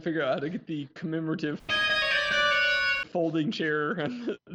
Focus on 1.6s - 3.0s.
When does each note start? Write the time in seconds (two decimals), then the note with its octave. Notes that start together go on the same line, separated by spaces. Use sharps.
1.70 D#5 G#6
1.90 D#5 G#6
2.02 C#5
2.11 D5 G6
2.31 D5 F#6
2.51 C#5